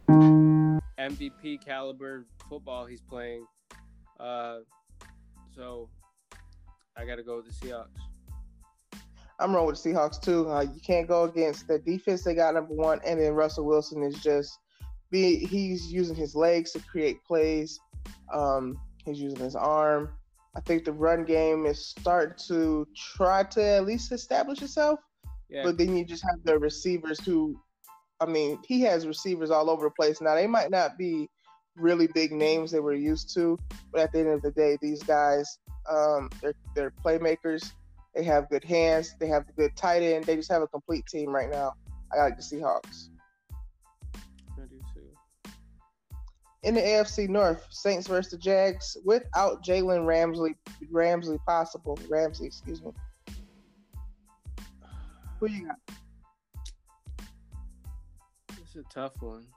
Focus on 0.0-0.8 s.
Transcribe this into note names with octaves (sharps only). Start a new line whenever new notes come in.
D#3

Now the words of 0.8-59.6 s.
MVP caliber football he's playing. Uh, so I got to go with the Seahawks. I'm rolling with the Seahawks too. Uh, you can't go against the defense they got number one, and then Russell Wilson is just be he's using his legs to create plays. Um, he's using his arm. I think the run game is starting to try to at least establish itself. Yeah. But then you just have the receivers who, I mean, he has receivers all over the place. Now they might not be really big names they were used to, but at the end of the day, these guys, um, they're they're playmakers they have good hands. They have good tight end. They just have a complete team right now. I like the Seahawks. In the AFC North, Saints versus the Jags without Jalen Ramsey. Ramsey possible. Ramsey, excuse me. Who you got? It's a tough one.